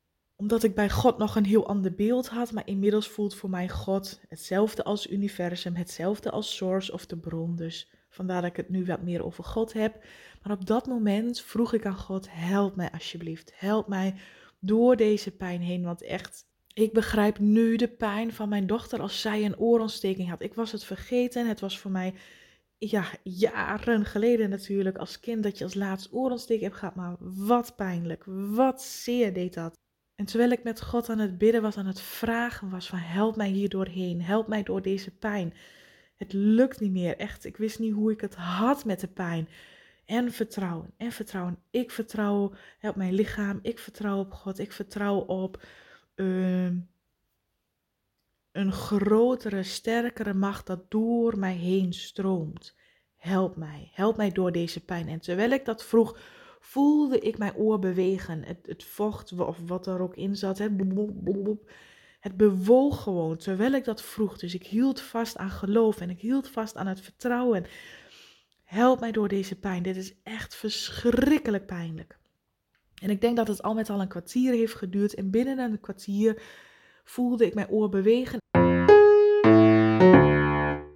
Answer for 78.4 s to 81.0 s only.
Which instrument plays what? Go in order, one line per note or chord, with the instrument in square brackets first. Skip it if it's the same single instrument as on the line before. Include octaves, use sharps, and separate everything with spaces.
[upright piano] F2
G#4
A2
F#3
D2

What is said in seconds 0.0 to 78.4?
omdat ik bij God nog een heel ander beeld had, maar inmiddels voelt voor mij God hetzelfde als universum, hetzelfde als source of de bron. Dus vandaar dat ik het nu wat meer over God heb. Maar op dat moment vroeg ik aan God: help mij alsjeblieft, help mij door deze pijn heen. Want echt, ik begrijp nu de pijn van mijn dochter als zij een oorontsteking had. Ik was het vergeten. Het was voor mij ja, jaren geleden natuurlijk als kind dat je als laatst oorontsteking hebt gehad. Maar wat pijnlijk, wat zeer deed dat. En terwijl ik met God aan het bidden was, aan het vragen was van help mij hier doorheen, help mij door deze pijn. Het lukt niet meer, echt. Ik wist niet hoe ik het had met de pijn. En vertrouwen, en vertrouwen. Ik vertrouw op mijn lichaam, ik vertrouw op God, ik vertrouw op uh, een grotere, sterkere macht dat door mij heen stroomt. Help mij, help mij door deze pijn. En terwijl ik dat vroeg, voelde ik mijn oor bewegen. Het, het vocht of wat er ook in zat. Het, het bewoog gewoon terwijl ik dat vroeg. Dus ik hield vast aan geloof en ik hield vast aan het vertrouwen. Help mij door deze pijn. Dit is echt verschrikkelijk pijnlijk. En ik denk dat het al met al een kwartier heeft geduurd. En binnen een kwartier voelde ik mijn oor bewegen.